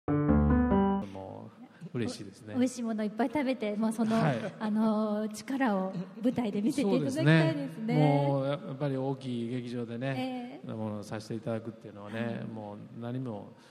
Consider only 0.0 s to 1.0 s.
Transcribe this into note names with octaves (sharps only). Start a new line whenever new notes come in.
D3
D2
B3
G3